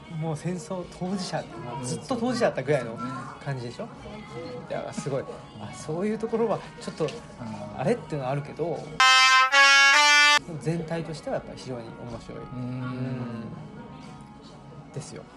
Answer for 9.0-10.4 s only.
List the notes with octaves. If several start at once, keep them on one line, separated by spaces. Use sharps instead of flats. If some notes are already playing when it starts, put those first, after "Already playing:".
Already playing: C4
C#4
D4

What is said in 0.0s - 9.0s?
もう戦争当事者もうずっと当事者だったぐらいの感じでしょ？いやすごい。あそういうところはちょっとあれっていうのはあるけど